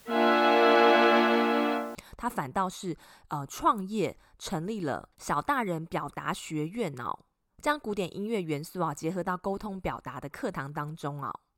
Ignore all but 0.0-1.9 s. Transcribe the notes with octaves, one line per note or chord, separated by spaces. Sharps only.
A#3 D4 F4 E5 F#5 G#5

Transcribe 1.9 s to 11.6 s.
他反倒是呃创业，成立了小大人表达学院哦。将古典音乐元素啊结合到沟通表达的课堂当中啊，